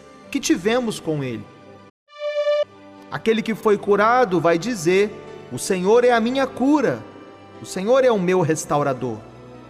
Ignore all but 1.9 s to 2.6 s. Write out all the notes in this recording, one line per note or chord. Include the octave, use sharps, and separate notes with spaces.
D5